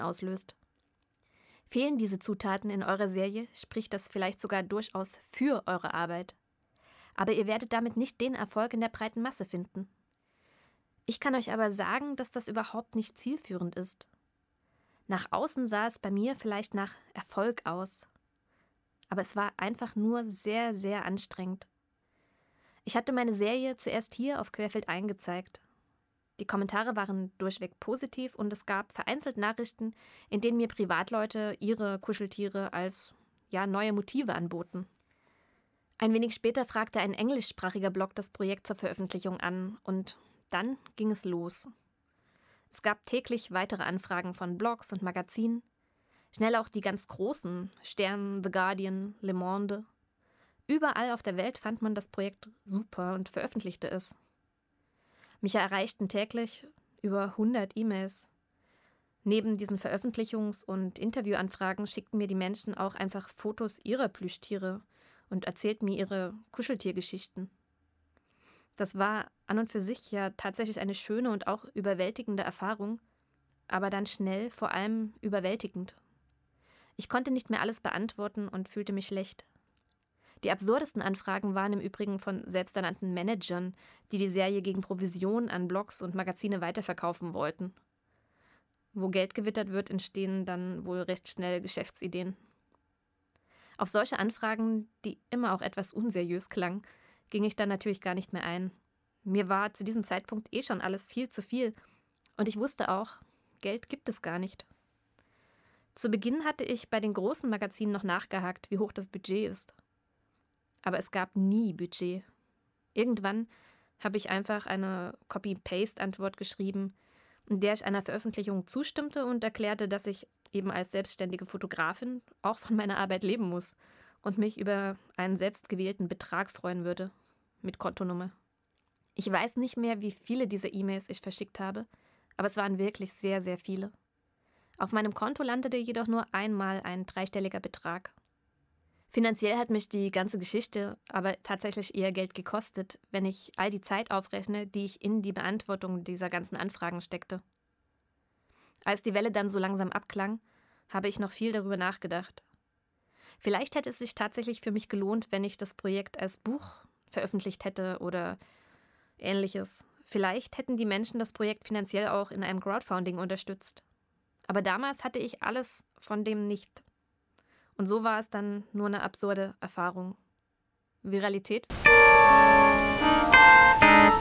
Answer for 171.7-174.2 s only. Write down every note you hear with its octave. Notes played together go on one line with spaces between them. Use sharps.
A3 A#4 C#5 D5 A5
G#3 C#4
A#3 D4 D#4
C5 A5 A#5
G#3 D4 D#4 A4 A#5